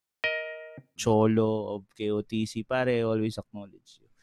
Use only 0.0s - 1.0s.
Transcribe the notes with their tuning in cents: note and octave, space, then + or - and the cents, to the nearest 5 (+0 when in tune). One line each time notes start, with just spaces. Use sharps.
A#4 +10 D#5 +15